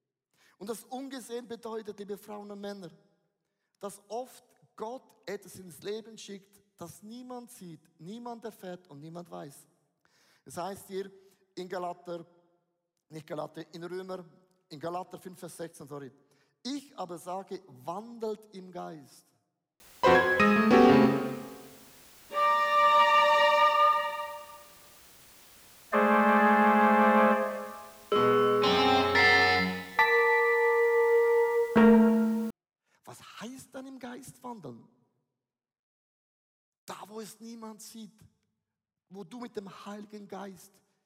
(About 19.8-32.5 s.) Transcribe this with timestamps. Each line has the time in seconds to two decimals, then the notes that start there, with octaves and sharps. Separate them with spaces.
20.03 F2 F#4 B4 C5 B5
20.15 G#6
20.39 G#3 D#6 E6 A#6 D#7
20.56 A3
20.71 B3 C#4 F#4 G4 A4
20.89 C#3 A3 C4
22.34 D5 A#5 D6
25.93 G#3 A3 G#4 C5 D5
28.12 B2 G#3 E6
28.63 F#2 C4 C#4
29.15 A#4 F#5 A6 B6 C7
29.99 A#4 A5 D6 B6
31.76 A3 A#4 A#5